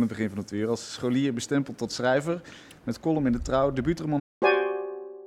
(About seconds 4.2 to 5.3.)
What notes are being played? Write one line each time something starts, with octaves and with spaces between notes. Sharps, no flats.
F#4 G4 C5 D5 G#5